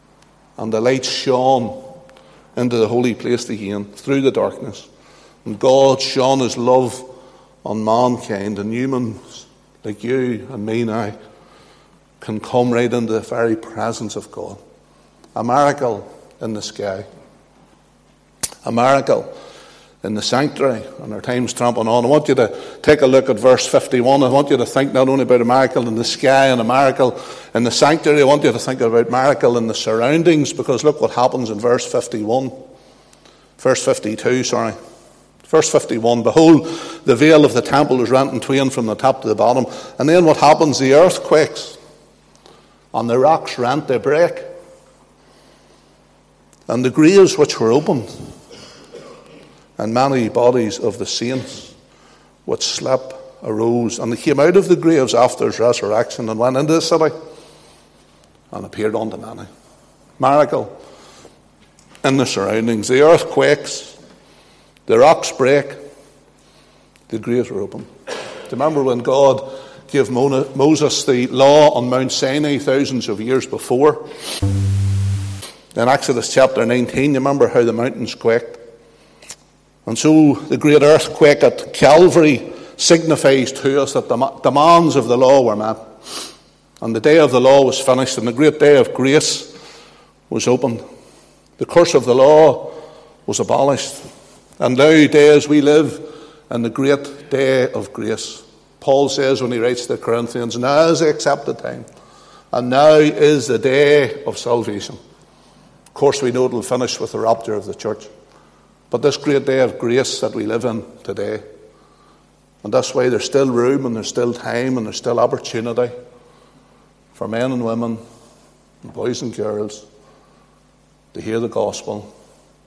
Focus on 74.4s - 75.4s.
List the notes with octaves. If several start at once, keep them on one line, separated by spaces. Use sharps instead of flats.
G2